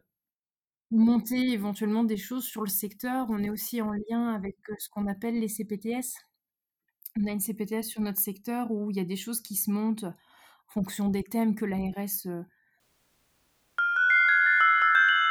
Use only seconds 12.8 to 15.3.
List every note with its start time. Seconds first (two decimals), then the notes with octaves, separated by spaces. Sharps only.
13.78 F6
13.96 F#6
14.10 C7
14.29 G#6
14.46 A6
14.61 E6
14.82 E6
14.95 G6
15.09 F#7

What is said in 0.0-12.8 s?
monter éventuellement des choses sur le secteur. On est aussi en lien avec ce qu'on appelle les CPTS. On a une CPTS sur notre secteur où il y a des choses qui se montent en fonction des thèmes que l'ARS